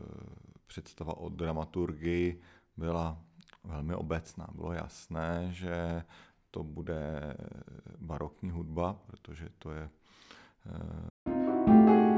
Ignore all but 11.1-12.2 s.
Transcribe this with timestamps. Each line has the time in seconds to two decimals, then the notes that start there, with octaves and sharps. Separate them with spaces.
11.26 C4 D#4 F4
11.47 E4 F#4
11.67 A3 F4 G4
11.87 F#4 G#4